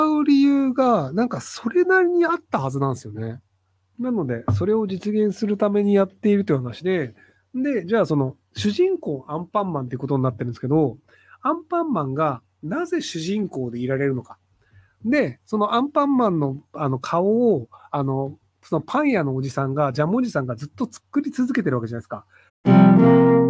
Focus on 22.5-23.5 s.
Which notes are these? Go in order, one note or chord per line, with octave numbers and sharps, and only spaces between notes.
C3 F3 G3
C3 A#3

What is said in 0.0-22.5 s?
う理由が、なんかそれなりにあったはずなんですよね。なので、それを実現するためにやっているという話で、で、じゃあその、主人公アンパンマンっていうことになってるんですけど、アンパンマンがなぜ主人公でいられるのか。で、そのアンパンマンのあの顔を、あの、そのパン屋のおじさんが、ジャムおじさんがずっと作り続けてるわけじゃないですか。